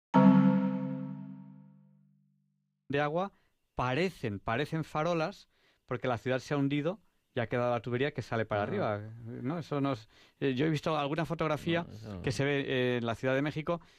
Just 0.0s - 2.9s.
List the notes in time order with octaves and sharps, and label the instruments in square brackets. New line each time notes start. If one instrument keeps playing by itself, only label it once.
[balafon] D3 F#3 G3 C4 A#5